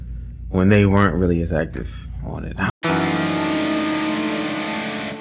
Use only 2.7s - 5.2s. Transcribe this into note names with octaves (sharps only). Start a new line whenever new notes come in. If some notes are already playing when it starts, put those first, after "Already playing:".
C#2 F#2 E3 F3 A3 D4 D#4